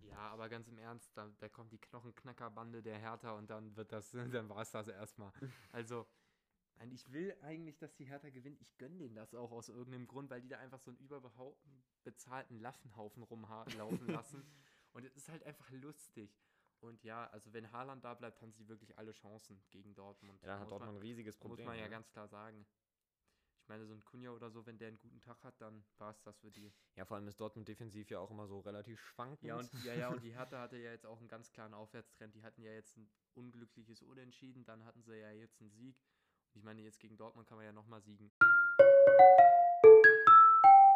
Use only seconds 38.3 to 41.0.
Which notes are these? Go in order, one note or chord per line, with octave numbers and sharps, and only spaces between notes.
F6
C#5
C#5
F#5
F5
A4
G#6
E6
G5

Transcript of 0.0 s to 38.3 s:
ja, aber ganz im Ernst, da, da kommt die Knochenknackerbande der Hertha und dann wird das, dann war es das erstmal. Also, nein, ich will eigentlich, dass die Hertha gewinnt. Ich gönne denen das auch aus irgendeinem Grund, weil die da einfach so einen überbezahlten Laffenhaufen rumlaufen lassen. Und es ist halt einfach lustig. Und ja, also wenn Haaland da bleibt, haben sie wirklich alle Chancen gegen Dortmund. Ja, dann hat Muss Dortmund ein man, riesiges muss Problem. man ja ne? ganz klar sagen. Ich meine, so ein Kunja oder so, wenn der einen guten Tag hat, dann war es das für die. ja, vor allem ist Dortmund defensiv ja auch immer so relativ schwankend. Ja, und, ja, ja, und die Hertha hatte ja jetzt auch einen ganz klaren Aufwärtstrend. Die hatten ja jetzt ein unglückliches Unentschieden, dann hatten sie ja jetzt einen Sieg. Und ich meine, jetzt gegen Dortmund kann man ja nochmal siegen.